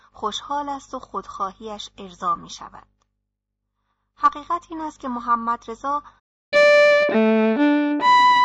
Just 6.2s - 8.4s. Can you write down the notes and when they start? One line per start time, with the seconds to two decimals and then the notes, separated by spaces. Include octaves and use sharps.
6.54 D5
7.11 A3
7.59 D4
8.02 B5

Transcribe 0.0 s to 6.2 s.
خوشحال است و خودخواهیش ارضا می شود. حقیقت این است که محمد رضا